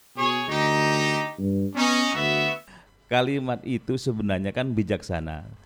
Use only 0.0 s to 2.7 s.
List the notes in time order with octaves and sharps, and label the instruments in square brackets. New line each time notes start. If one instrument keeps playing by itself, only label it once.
[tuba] B2 [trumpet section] G#4 C#5
[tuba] D2 [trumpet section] D#4 G4
[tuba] G2
[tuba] B3 [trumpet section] C#4 D#4
[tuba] D2 [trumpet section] B3 F#4 E5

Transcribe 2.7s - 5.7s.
Kalimat itu sebenarnya kan bijaksana.